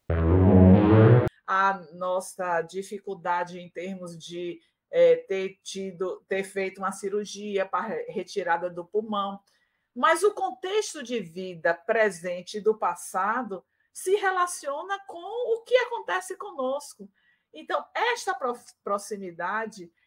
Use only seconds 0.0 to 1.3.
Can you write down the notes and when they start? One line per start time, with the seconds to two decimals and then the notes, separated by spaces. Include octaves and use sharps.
0.09 E2
0.31 F#2
0.47 G#2
0.53 F#2
0.73 G#2
0.90 A2
1.05 B2